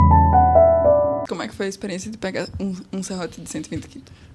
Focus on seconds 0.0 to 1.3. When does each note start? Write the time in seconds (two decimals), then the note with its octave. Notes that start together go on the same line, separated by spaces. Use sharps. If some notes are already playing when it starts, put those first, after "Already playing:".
Already playing: E2 C#3 G#3 B5
0.11 A5
0.33 F#5
0.55 E5
0.84 D5